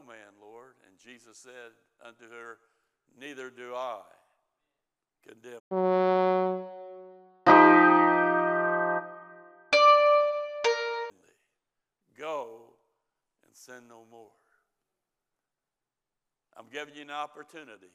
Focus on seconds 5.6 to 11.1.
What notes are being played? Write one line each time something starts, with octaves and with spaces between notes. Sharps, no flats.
F#3
F3 D#4 G4
D5
A#4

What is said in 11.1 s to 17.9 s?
thee. Go and sin no more. I'm giving you an opportunity